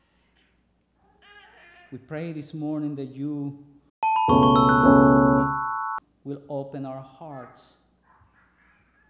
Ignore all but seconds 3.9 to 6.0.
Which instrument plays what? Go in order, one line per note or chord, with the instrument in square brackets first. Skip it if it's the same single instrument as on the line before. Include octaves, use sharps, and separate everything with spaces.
[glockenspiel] A5
B5
[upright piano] C#2 B2 A3 C#4 [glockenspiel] C#6
[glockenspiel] C#6
E6
F#6
[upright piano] C#2 B2 A3 C#4